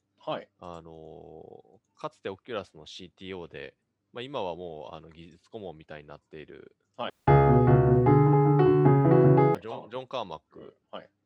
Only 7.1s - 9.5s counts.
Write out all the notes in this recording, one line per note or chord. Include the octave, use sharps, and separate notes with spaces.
C#2 G#4
B2
C#2 F#4
B2
D3 G#4
D3
G#4
D3
F#4
D3
C#3 G#4
E3
F#4
C#3
G#4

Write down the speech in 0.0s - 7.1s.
はい。あのーかつてオキュラスの CTO で、まあ、今はもうあの技術顧問みたいになっている、はい。